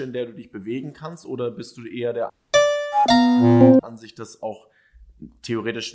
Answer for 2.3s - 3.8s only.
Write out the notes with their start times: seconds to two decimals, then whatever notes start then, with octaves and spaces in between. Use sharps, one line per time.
2.54 D5
2.93 G#5
3.08 B3 F5 A#5
3.39 A#2
3.61 C4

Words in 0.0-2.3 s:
in der du dich bewegen kannst, oder bist du eher der